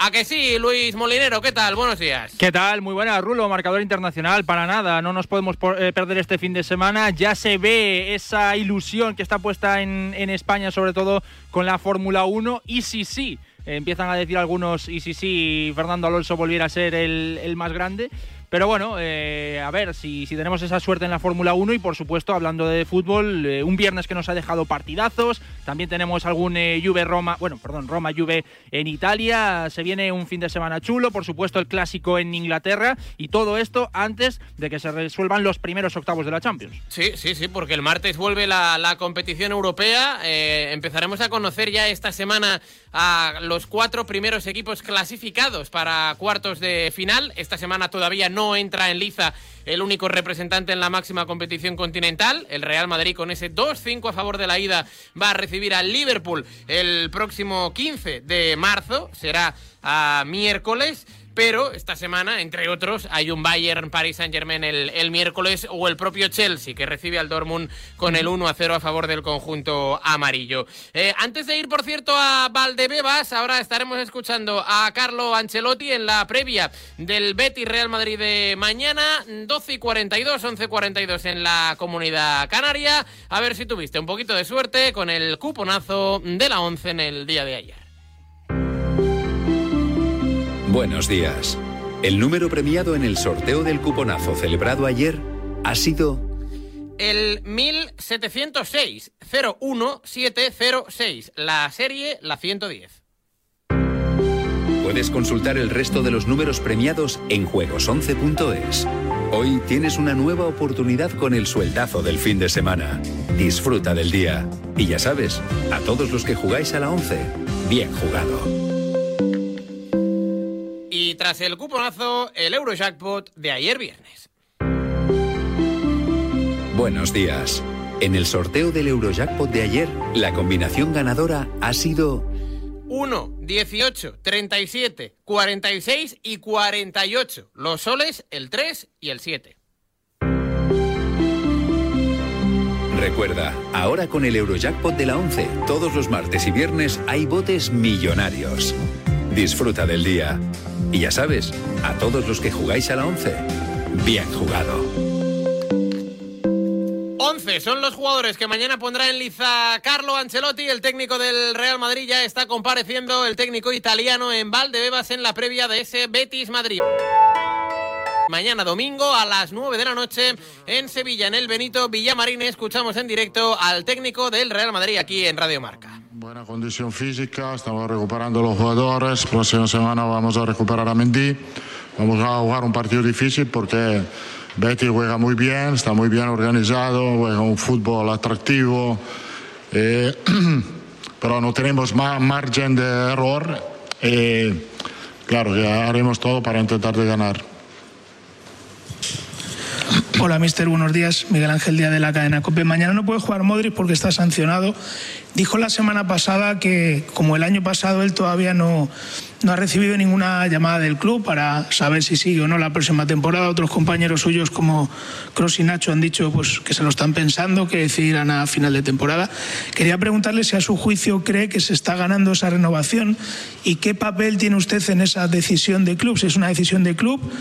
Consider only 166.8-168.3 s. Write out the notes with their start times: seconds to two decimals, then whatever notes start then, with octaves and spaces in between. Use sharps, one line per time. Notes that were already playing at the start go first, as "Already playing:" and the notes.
Already playing: A4 B4 C#5
166.99 A5
167.35 E4
167.70 E5
168.06 A5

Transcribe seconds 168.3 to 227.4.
Mañana domingo a las 9 de la noche en Sevilla, en el Benito Villamarín. Escuchamos en directo al técnico del Real Madrid aquí en Radio Marca. Buena condición física, estamos recuperando los jugadores. Próxima semana vamos a recuperar a Mendy. Vamos a jugar un partido difícil porque Betty juega muy bien, está muy bien organizado, juega un fútbol atractivo. eh, pero no tenemos ma- margen de error. Y claro que haremos todo para intentar de ganar. Hola, mister, buenos días. Miguel Ángel Díaz de la cadena COPE. Mañana no puede jugar Modric porque está sancionado. Dijo la semana pasada que, como el año pasado, él todavía no, no ha recibido ninguna llamada del club para saber si sigue o no la próxima temporada. Otros compañeros suyos, como Cross y Nacho, han dicho pues, que se lo están pensando, que decidirán a final de temporada. Quería preguntarle si a su juicio cree que se está ganando esa renovación y qué papel tiene usted en esa decisión de club. Si es una decisión de club